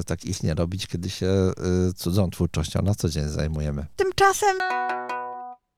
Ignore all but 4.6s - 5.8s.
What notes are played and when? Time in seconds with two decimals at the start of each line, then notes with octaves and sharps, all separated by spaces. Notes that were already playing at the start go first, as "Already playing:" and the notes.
Already playing: F#4
4.70 B3
4.89 B2
5.09 B3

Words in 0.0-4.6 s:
tak ich nie robić, kiedy się y, cudzą twórczością na co dzień zajmujemy. Tymczasem